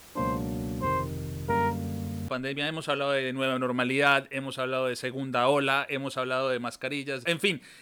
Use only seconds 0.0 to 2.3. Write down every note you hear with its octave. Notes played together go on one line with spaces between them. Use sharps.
C#2 B2 F#3 A#3 D4 C5
G1 F2 C3 D#3 C5
F#2 D3 G3 A#3 A#4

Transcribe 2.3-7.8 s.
pandemia, hemos hablado de nueva normalidad, hemos hablado de segunda ola, hemos hablado de mascarillas, en fin,